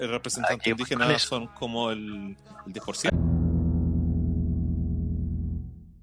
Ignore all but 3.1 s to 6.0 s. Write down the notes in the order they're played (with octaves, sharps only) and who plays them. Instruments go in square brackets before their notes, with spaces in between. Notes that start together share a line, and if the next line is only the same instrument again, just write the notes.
[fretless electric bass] E1 A#1 E2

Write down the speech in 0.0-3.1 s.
el representante indígena son como el, el 10%.